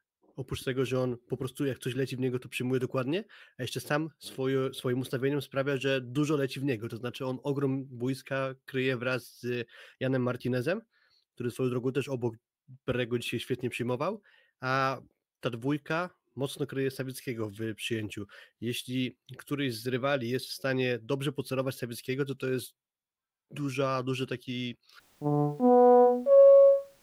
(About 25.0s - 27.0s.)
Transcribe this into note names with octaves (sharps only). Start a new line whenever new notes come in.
D3
B3
C#5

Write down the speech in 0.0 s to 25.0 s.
Oprócz tego, że on po prostu jak coś leci w niego, to przyjmuje dokładnie, a jeszcze sam swoje, swoim ustawieniem sprawia, że dużo leci w niego. To znaczy on ogrom boiska kryje wraz z Janem Martinezem, który swoją drogą też obok Perego dzisiaj świetnie przyjmował, a ta dwójka mocno kryje Sawickiego w przyjęciu. Jeśli któryś z rywali jest w stanie dobrze pocerować Sawickiego, to to jest duża, duży taki